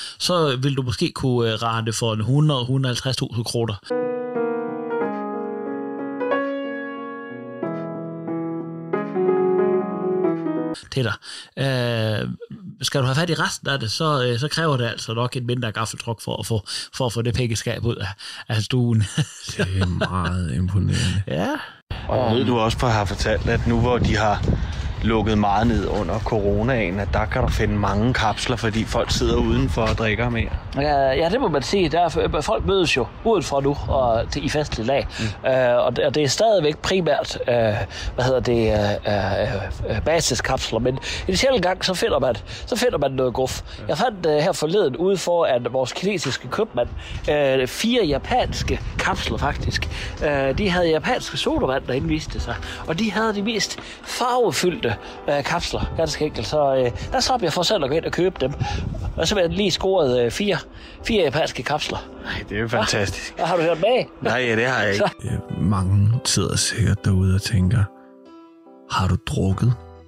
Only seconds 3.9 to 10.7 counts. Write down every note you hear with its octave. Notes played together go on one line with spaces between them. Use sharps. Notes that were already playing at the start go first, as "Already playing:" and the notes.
Already playing: D#3 B3 B4
D#3
D#3 A#3 A#4
D#3
A#4
G#3 C#4 G#4
A#3
C#4
C#4
B4
C#4 C#5
A#3
A#3
B2
E3 G#3 E4
E3
E3
E3
G#3 C#4 G#4
F#3 F#4
C#4 G#4
F#3 F#4
G#3 G#4
G#4
F#3 F#4
E3
F#3 F#4
E3 E4
D#4
B3